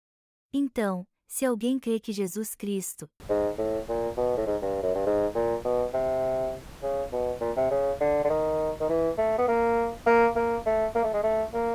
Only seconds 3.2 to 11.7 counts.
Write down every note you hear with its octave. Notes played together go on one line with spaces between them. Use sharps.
G#2
A2
A#2
B2
A2
G#2
G2
F#2
G2
G#2
A#2
B2
C3
C#3
B2
A#2
C3
C#3
D3
D3
D#3
D#3
E3
A3
B3
A#3
A#3
A#3
A3
A#3
A3
G#3
A3
A#3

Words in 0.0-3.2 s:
Então, se alguém crê que Jesus Cristo,